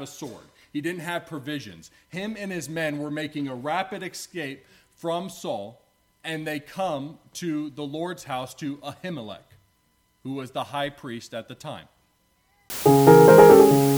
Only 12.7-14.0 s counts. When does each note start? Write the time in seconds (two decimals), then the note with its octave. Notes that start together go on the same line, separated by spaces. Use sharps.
12.85 C#3 G#4
13.07 E3 G#4 A#4
13.28 G#3 A#4 C5
13.38 G#4 A#4
13.49 C#4 G4 A4
13.59 G#4
13.70 C#3